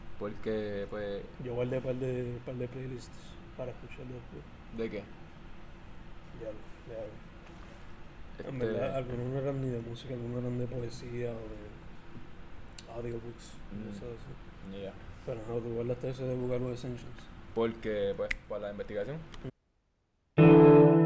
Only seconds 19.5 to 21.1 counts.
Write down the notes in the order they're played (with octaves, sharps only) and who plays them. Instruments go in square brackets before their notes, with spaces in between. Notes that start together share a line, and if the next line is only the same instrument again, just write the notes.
[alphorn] D3 [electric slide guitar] E3